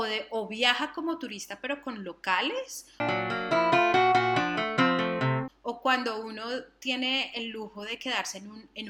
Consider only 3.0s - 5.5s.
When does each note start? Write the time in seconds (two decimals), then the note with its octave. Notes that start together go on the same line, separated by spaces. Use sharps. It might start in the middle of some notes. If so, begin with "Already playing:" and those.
Already playing: A#2 D4
3.08 F#3
3.30 A#3
3.51 F3 E4
3.72 A3 F4
3.94 A#2 F#4
4.14 A#2 F#4
4.36 F3 D4
4.57 A3
4.78 F3 C4
4.99 A3
5.21 C3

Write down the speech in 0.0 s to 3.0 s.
de, o viaja como turista pero con locales